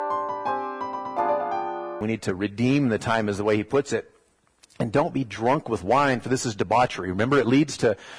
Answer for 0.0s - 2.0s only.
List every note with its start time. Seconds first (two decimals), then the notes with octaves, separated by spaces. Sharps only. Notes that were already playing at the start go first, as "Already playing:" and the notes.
Already playing: D4 G4 C5
0.10 C6
0.29 B5
0.45 C4 G4 C5 G#5
0.81 B5
0.93 B5
1.05 B5
1.16 F3 B3 D4 G#4 F5
1.29 D5
1.40 F5
1.51 G5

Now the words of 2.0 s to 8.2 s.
We need to redeem the time, is the way he puts it and don't be drunk with wine, for this is debauchery. Remember, it leads to,